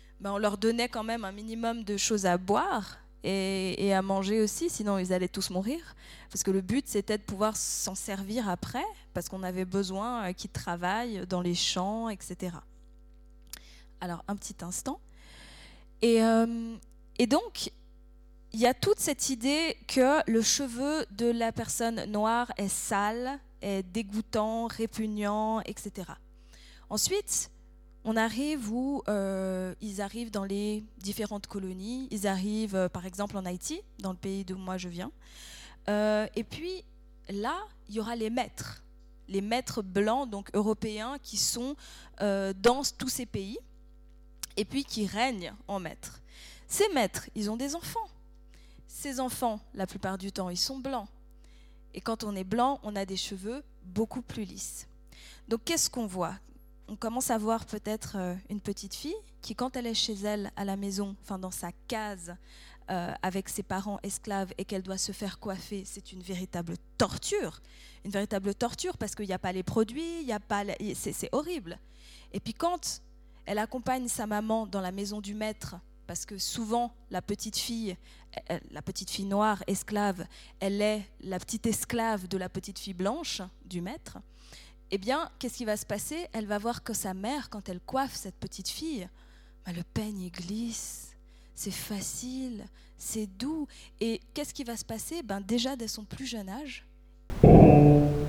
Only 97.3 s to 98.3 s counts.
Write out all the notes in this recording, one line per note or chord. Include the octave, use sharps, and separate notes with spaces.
C3
A#2
D#3
D3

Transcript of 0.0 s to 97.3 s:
Bah, on leur donnait quand même un minimum de choses à boire et, à manger aussi, sinon ils allaient tous mourir. Parce que le but, c'était de pouvoir s'en servir après, parce qu'on avait besoin qu'ils travaillent dans les champs, etc. Alors, un petit instant. Et, euh, et donc, il y a toute cette idée que le cheveu de la personne noire est sale, est dégoûtant, répugnant, etc. Ensuite, on arrive où euh, ils arrivent dans les différentes colonies. Ils arrivent, euh, par exemple, en Haïti, dans le pays d'où moi je viens. Euh, et puis là, il y aura les maîtres, les maîtres blancs, donc européens, qui sont dans tous ces pays, et puis qui règnent en maîtres. Ces maîtres, ils ont des enfants. Ces enfants, la plupart du temps, ils sont blancs. Et quand on est blanc, on a des cheveux beaucoup plus lisses. Donc qu'est-ce qu'on voit? On commence à voir peut-être euh, une petite fille qui, quand elle est chez elle à la maison, enfin dans sa case, euh, avec ses parents esclaves et qu'elle doit se faire coiffer, c'est une véritable torture, une véritable torture parce qu'il n'y a pas les produits, il y a pas, c'est horrible. Et puis quand elle accompagne sa maman dans la maison du maître, parce que souvent la petite fille, elle, la petite fille noire esclave, elle est la petite esclave de la petite fille blanche du maître eh bien, qu'est-ce qui va se passer? Elle va voir que sa mère, quand elle coiffe cette petite fille, bah, le peigne il glisse, c'est facile, c'est doux. Et qu'est-ce qui va se passer? Ben, Déjà, dès son plus jeune âge,